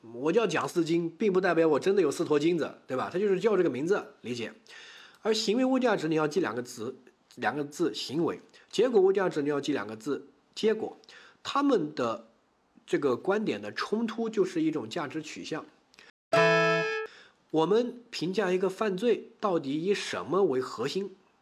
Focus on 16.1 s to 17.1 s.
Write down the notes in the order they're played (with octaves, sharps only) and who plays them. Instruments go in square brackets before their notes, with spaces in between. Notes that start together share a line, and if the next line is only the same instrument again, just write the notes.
[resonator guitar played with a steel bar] E3 E5 [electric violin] A4 G#5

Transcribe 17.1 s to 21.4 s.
我们评价一个犯罪到底以什么为核心，